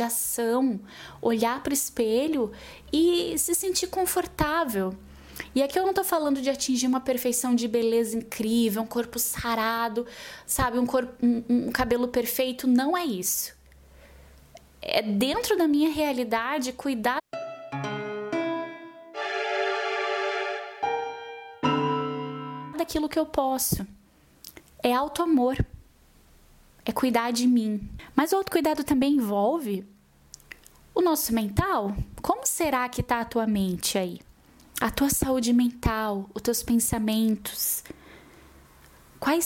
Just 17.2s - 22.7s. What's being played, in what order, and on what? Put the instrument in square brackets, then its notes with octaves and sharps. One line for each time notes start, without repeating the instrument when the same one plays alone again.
[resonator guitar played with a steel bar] E5
C#3
G#3
E4
[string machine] G4 A4 D5 F5 G#5
[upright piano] A#4 G5
D3 C4 B5 E6 F7